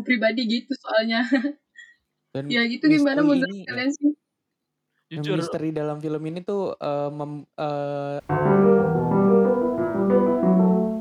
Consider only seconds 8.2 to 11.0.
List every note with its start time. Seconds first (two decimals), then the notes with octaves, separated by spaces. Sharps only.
8.29 D2
8.45 G3
8.62 A#3
8.78 E2
8.95 B2
9.11 G3
9.28 A#3
9.45 B3
9.61 E4
9.78 A#2
9.94 G3
10.10 B3
10.26 E4
10.43 F#3
10.59 A3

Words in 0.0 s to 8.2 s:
pribadi gitu soalnya. Dan ya gitu gimana menurut ini- kalian sih? yang Jujur, misteri dalam film ini tuh eh, mem- eh,